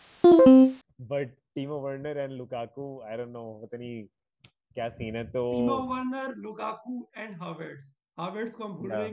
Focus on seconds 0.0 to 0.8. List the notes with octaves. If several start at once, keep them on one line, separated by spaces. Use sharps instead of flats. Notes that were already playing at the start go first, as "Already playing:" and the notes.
F4
E4
C5
C4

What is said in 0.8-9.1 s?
But Timo Werner and Lukaku I don't know پتہ نہیں کیا سین ہے تو Timo Werner Lukaku and Havertz Havertz کو ہم بھول رہے ہیں